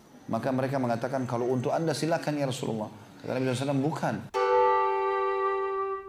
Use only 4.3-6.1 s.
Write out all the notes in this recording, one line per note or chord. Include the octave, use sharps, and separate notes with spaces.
G4 A4 B4